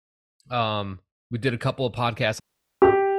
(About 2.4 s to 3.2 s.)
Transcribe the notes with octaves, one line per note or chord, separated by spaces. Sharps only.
G4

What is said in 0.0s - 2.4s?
Um, we did a couple of podcasts